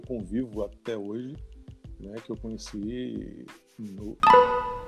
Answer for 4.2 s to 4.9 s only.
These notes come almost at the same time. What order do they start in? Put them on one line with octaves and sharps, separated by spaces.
D#6 A5 B5 B4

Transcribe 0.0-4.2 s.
eu convivo até hoje, né, que eu conheci no,